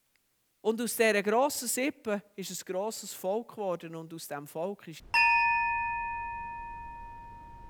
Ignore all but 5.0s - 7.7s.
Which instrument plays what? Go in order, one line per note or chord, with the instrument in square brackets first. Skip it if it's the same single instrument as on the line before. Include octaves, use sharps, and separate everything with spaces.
[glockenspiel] A#5 A6 D#7